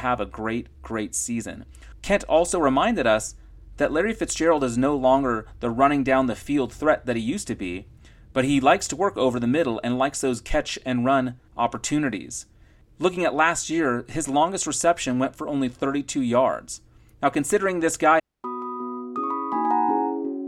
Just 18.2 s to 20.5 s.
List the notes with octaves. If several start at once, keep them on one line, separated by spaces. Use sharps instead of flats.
B3 F#4 B5 D#6
B5 D#6
B3 F#4
C#4 E4 G#4 D#6
C#6
B5 D#6
A#3 D#4 F#4 G#5 B5
G#5
F#5 A#5
C#4 E4 G#4
C#4 F#4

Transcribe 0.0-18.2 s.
have a great, great season. Kent also reminded us that Larry Fitzgerald is no longer the running down the field threat that he used to be, but he likes to work over the middle and likes those catch and run opportunities. Looking at last year, his longest reception went for only 32 yards. Now, considering this guy